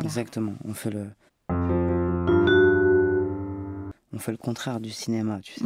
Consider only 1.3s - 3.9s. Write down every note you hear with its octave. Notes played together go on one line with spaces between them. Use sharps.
F2
F3
F3
F3
G2 F4
G2 F#4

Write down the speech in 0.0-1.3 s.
Exactement. On fait, le,